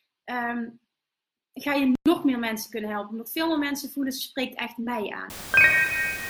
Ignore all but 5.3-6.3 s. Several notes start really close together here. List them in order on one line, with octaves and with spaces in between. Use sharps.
G6 D#7 C#7 A#6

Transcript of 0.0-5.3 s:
um, ga je nog meer mensen kunnen helpen. Omdat veel meer mensen voelen, ze spreekt echt mij aan.